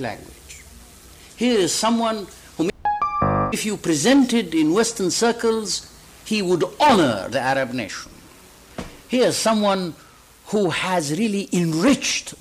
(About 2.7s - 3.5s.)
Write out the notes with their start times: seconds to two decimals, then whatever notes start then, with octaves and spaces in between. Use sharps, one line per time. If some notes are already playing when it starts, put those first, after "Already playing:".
2.85 G#5
3.02 D6
3.21 G1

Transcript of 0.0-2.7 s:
language. Here is someone whom,